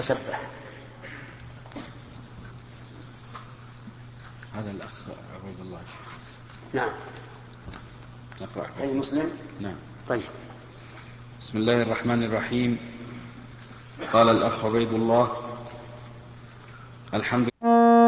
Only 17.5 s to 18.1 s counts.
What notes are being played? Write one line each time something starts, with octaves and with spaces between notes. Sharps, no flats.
A#3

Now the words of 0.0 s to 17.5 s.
سبح هذا الأخ عبيد الله. نعم. نقرأ. أي مسلم؟ نعم. طيب. بسم الله الرحمن الرحيم. قال الأخ عبيد الله الحمد